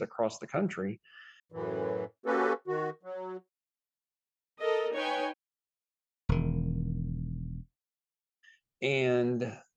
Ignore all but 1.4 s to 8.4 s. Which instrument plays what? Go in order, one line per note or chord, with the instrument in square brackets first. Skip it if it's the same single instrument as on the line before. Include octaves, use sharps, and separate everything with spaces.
[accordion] F#2 A2 E3
A#3 C#4 F#4 G4 A4 B4
D#3 F#4
F#3
[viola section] A4 A#4 D#5
D#4 B4 C#5 G5 G#5
[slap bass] E1 D#3